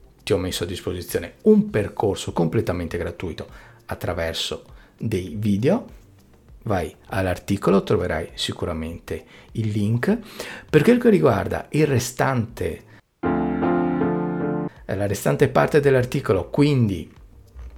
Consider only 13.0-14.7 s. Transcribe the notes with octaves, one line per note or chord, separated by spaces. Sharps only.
D2 D3 F3 C4 F4
D2 D3 F3 C4 F4
D3 F3 A3 F4
D3 F3 A3 F4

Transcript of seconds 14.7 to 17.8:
eh, la restante parte dell'articolo, quindi